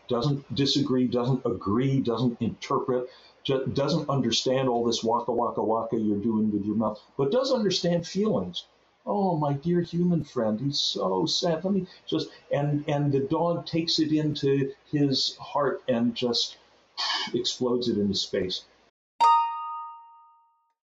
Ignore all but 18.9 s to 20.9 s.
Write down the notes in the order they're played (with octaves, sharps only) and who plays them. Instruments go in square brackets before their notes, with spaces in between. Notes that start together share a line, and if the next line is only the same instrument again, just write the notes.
[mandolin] A#5 D#6